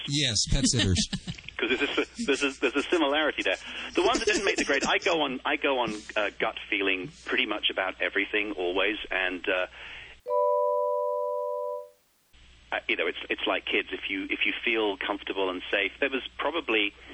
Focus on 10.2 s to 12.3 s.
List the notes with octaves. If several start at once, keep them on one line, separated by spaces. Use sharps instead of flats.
B4 D5 B5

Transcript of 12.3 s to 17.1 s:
you know it's it's like kids. If you if you feel comfortable and safe, there was probably